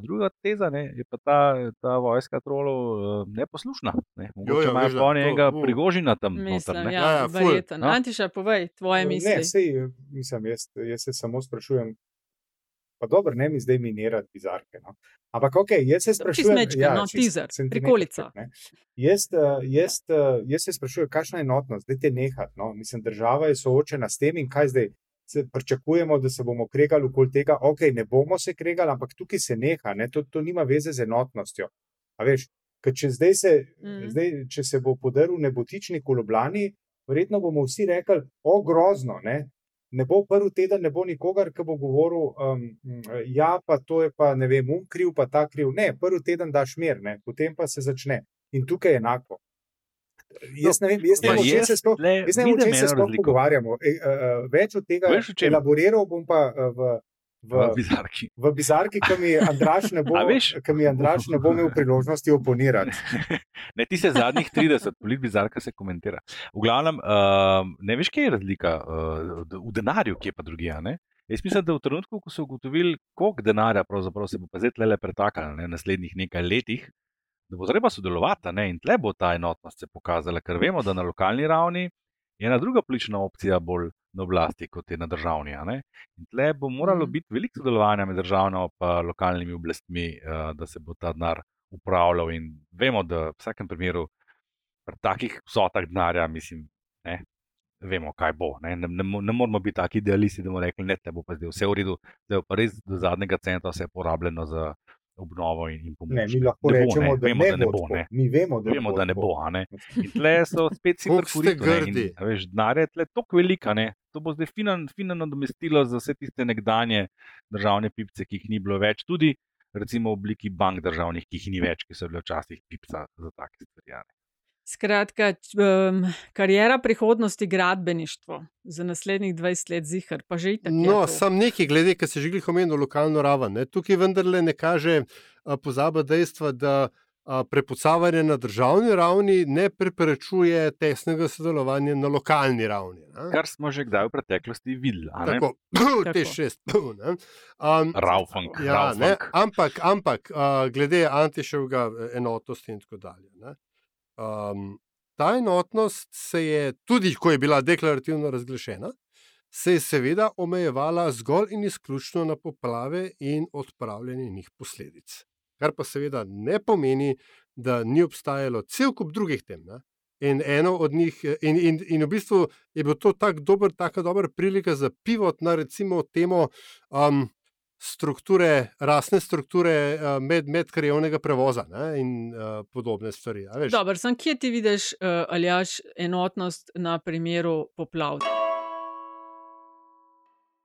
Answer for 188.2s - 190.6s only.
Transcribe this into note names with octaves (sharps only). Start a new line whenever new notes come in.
E4 C#5 C#6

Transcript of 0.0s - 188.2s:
druga teza, ne, je pa ta, ta vojska trolov uh, neposlušna. Ne, Jo, mogoče jo, imajo veš, da pa enega uh. prigožina tam noter. Mislim, Ne. ja, Ja, ja, verjetno. No. Antiša, povej tvoje misli. Ne, sej, mislim, jaz, jaz se samo sprašujem. Pa dobro, ne mi zdaj minirati bizarke. No. Ampak, ok, jaz se sprašujem. mečkeno, no, teaser, centimeter, prikolica. ne. Jaz, eh, jaz, eh, jaz se sprašujem, kakšna je enotnost, zdaj te nehati. No. Mislim, država je soočena s tem in kaj zdaj. Se pričakujemo, da se bomo kregali okoli tega, ok, ne bomo se kregali, ampak tukaj se neha, ne? to, to nima veze z enotnostjo. A veš, ker če, zdaj se, Mhm. zdaj, če se bo podaril nebotičnik v Ljubljani, verjetno bomo vsi rekli, o grozno, ne, ne bo prvi teden, ne bo nikogar, ki bo govoril, um, ja, pa to je pa ne vem, um kriv, pa ta kriv. Ne, prvi teden daš mir, ne, potem pa se začne. In tukaj je enako. Jaz ne vem, jaz ne vem, jaz se sploh, tle jaz ne vem, o čem se sploh pogovarjamo. E, uh, več od tega Veš, elaboriral bom pa uh, v, v, V bizarki. v bizarki, ki mi Andraš ne bo, mi Andraš ne bo imel priložnosti oponirati. Ne, ti se zadnjih 30, polit bizarka se komentira. V glavnem, uh, ne veš, kje je razlika uh, v denarju, kje pa drugje. a ne? Jaz mislim, da v trenutku, ko so ugotovili, koliko denarja se bo pa zdaj tle pretakalo ne, v naslednjih nekaj letih, da bo treba sodelovati ne, in tle bo ta enotnost se pokazala, ker vemo, da na lokalni ravni je ena druga politična opcija bolj na oblasti, kot je na državni. In tle bo moralo Mhm. biti veliko sodelovanja med državno in lokalnimi oblastmi, uh, da se bo ta denar upravljal. In vemo, da v vsakem primeru pri takih vsotah denarja, mislim, ne, vemo, kaj bo. Ne, ne, ne, ne moramo biti taki idealisti, da bomo rekli, ne, te bo pa zdaj vse v redu, zdaj pa res do zadnjega centa vse porabljeno za obnovo in, in pomoč. Ne, mi lahko ne rečemo, bo, da, vemo, ne da ne bo. Ne. Mi vemo, da, Vemo, da ne bo. a Ne. In tle so spet si grdi. Veš, denar je tle tako velika. Ne. To bo zdaj fino, fino nadomestilo za vse tiste nekdanje državne pipce, ki jih ni bilo več, tudi recimo v obliki bank državnih, ki jih ni več, ki so bile včasih pipca za take stvari. A. Skratka, um, karijera prihodnosti gradbeništvo za naslednjih 20 let zihar, pa že itak. je No, sam nekaj, glede, ki se že glih omenil, lokalno raven. Ne. Tukaj vendarle ne kaže a, pozaba dejstva, da a, prepucavanje na državni ravni ne preprečuje tesnega sodelovanja na lokalni ravni. Ne. Kar smo že kdaj v preteklosti videli. a ne. Tako, te šest. ne. Um, Raufunk, Ja, ne, ampak, ampak uh, glede Antiševega enotnosti in tako dalje. Ne, um, ta enotnost se je, tudi ko je bila deklarativno razglašena, se je seveda omejevala zgolj in izključno na poplave in odpravljanje njih posledic. Kar pa seveda ne pomeni, da ni obstajalo cel kup drugih tem. Ne? In eno od njih, in, in, in v bistvu je bil to tako dober, tako dobra prilika za pivot na recimo temo um, strukture, rasne strukture uh, med, medkrajevnega prevoza ne, in uh, podobne stvari. a veš. Dobro, sem kje ti vidiš, uh, Aljaš, enotnost na primeru poplav?